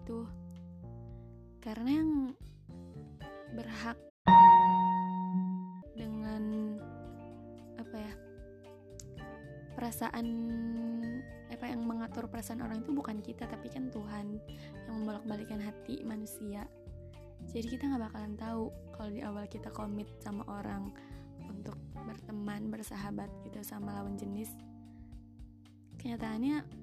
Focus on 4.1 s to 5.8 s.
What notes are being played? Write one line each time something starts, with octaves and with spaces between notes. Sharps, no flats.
F#3 A#5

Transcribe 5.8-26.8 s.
dengan apa ya perasaan apa yang mengatur perasaan orang itu bukan kita tapi kan Tuhan yang membolak-balikan hati manusia. Jadi kita nggak bakalan tahu kalau di awal kita komit sama orang untuk berteman bersahabat gitu sama lawan jenis. Kenyataannya